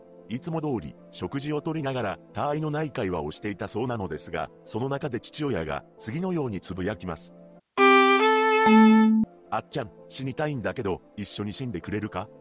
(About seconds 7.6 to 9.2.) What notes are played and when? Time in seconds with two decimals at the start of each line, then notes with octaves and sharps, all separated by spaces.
7.78 C4 G4
8.21 A4
8.66 A3